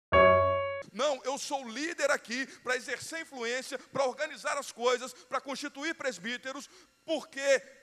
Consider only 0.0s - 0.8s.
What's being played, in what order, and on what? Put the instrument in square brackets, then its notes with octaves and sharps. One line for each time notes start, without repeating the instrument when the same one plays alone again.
[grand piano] F#2 C#5